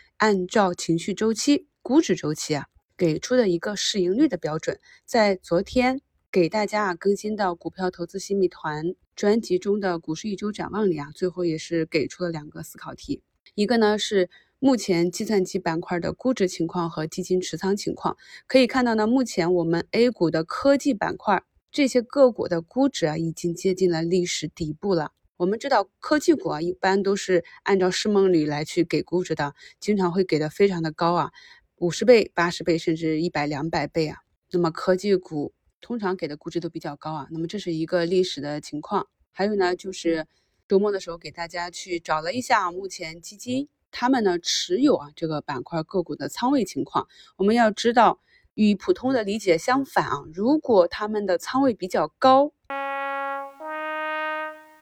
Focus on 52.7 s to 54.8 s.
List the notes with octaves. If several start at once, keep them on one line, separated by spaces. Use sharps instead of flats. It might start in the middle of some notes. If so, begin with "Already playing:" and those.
Already playing: C#4
D#4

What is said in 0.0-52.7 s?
按照情绪周期、估值周期啊。给出的一个市盈率的标准，在昨天给大家啊更新到股票投资新米团专辑中的股市一周展望里啊，最后也是给出了两个思考题，一个呢是目前计算机板块的估值情况和基金持仓情况。可以看到呢，目前我们 A 股的科技板块这些个股的估值啊，已经接近了历史底部了。我们知道科技股啊，一般都是按照市梦率来去给估值的，经常会给的非常的高啊。五十倍、八十倍，甚至一百、两百倍啊！那么科技股通常给的估值都比较高啊。那么这是一个历史的情况。还有呢，就是周末的时候给大家去找了一下目前基金他们呢持有啊这个板块个股的仓位情况。我们要知道，与普通的理解相反啊，如果他们的仓位比较高，